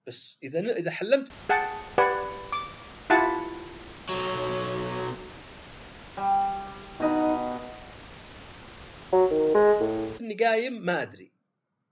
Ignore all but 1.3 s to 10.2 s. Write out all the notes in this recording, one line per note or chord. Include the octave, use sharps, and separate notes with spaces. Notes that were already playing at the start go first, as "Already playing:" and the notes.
G#4 F#5 G5 A5
G4 B4 D5 F#5 G#5
D6
E4 F4 G4 F#5 A5
B1 F#3
G3
B2 D#4 D#5 B5
F#3
D#3
G#3
A2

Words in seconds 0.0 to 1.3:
بس إذا إذا حلمت